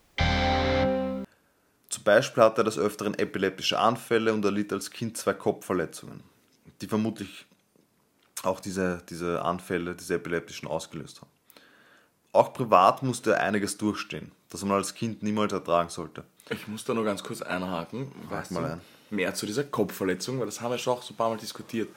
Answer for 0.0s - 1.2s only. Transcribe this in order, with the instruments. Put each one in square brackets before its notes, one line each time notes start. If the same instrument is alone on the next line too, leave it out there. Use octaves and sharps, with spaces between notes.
[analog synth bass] E1 [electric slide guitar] D3 F5 G5 [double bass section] G3 [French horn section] C4